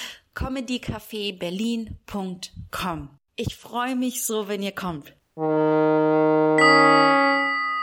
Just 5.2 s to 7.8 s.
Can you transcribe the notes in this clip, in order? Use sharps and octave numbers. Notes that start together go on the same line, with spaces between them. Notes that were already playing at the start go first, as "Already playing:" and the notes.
D#3
C#4 D#6 B6